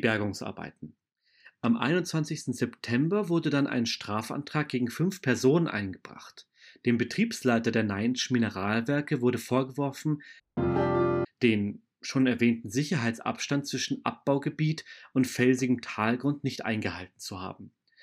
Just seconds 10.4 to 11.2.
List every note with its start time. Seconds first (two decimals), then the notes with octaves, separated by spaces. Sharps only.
10.57 F2 C3 G3 F4
10.75 D4 G4
10.95 F4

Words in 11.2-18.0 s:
den schon erwähnten Sicherheitsabstand zwischen Abbaugebiet und felsigem Talgrund nicht eingehalten zu haben.